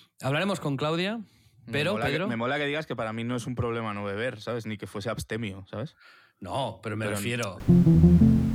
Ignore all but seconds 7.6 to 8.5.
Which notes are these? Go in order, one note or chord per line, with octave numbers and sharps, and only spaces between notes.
C3 F3
E3
E2
F3
C3 A3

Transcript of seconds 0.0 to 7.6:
hablaremos con Claudia, pero me mola, Pedro... que, me mola que digas que para mí no es un problema no beber, ¿sabes? Ni que fuese abstemio, ¿sabes? No, pero me Pero refiero...